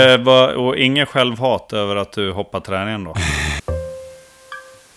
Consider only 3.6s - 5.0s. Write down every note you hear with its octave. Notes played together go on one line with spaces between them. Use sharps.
E2 C5 D5
D6 G6 G#6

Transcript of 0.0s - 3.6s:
eh, var, och ingen självhat över att du hoppar träningen då?